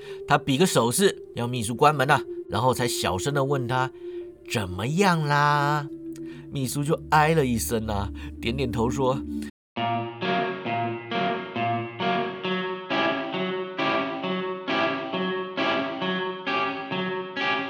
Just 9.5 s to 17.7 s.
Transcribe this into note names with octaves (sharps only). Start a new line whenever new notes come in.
A#2
F#3 A#3
A#2
F#3 A#3
A#2
F#3 A#3
F#3
C#4 E4 G4
F#3
C#4 E4 G4
F#3
C#4 E4 G4
F#3
C#4 E4 G4
F#3
C#4 G4
F#3
C#4 G4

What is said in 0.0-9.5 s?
他比个手势，要秘书关门呐，然后才小声的问他怎么样啦。秘书就哎了一声啊，点点头说